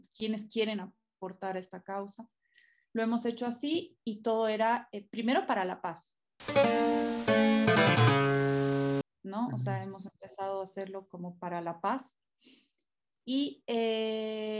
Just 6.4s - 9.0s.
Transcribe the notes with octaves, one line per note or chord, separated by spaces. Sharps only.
D4
C#4
A#3 D4
A3 C#4
F3 A3
E3 G3
D3 F3
A#2 D3
C#3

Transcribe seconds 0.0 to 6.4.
quienes quieren aportar a esta causa. Lo hemos hecho así y todo era primero para la paz,